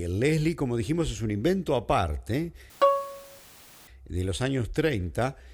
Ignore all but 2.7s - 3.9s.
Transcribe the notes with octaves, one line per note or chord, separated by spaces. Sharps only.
C#5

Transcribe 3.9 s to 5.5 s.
de los años 30,